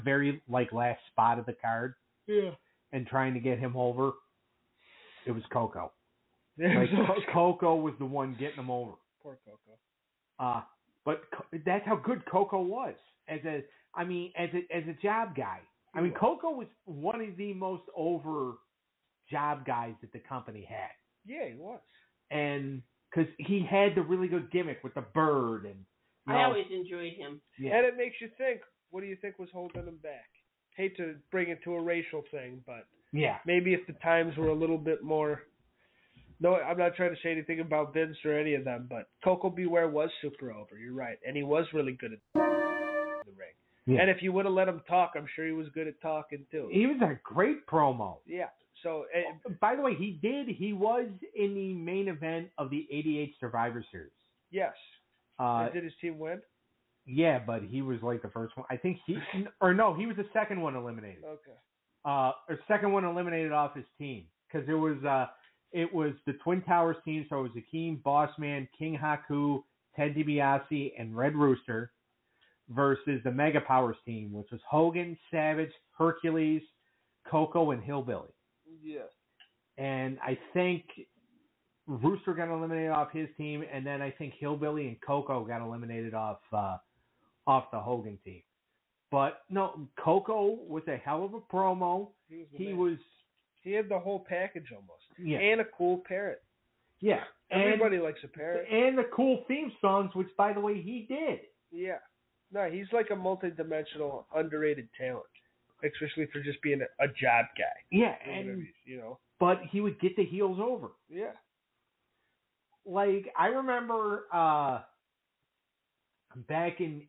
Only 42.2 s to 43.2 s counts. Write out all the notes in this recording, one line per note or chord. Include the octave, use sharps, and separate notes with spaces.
D#4 F4 D5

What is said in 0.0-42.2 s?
very like last spot of the card Yeah. and trying to get him over, it was Koko. Like. Koko was the one getting him over. Poor Koko. Uh but Co- that's how good Koko was as a I mean as a as a job guy. I mean. Koko was one of the most over job guys that the company had. Yeah, he was. and because he had the really good gimmick with the bird and you I always enjoyed him. yeah, And it makes you think, what do you think was holding him back? Hate to bring it to a racial thing, but yeah, maybe if the times were a little bit more no i'm not trying to say anything about vince or any of them but Koko B. Ware was super over you're right and he was really good in